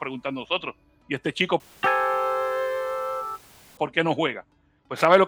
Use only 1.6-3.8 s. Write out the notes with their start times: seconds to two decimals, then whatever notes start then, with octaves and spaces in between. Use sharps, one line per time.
1.84 G4 A4 C5 G#5